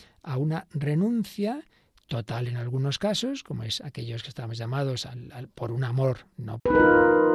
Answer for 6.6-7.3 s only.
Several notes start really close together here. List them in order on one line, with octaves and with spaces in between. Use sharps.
B4 D#4 A#4 F4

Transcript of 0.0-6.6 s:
a una renuncia total en algunos casos, como es aquellos que estamos llamados al, por un amor, no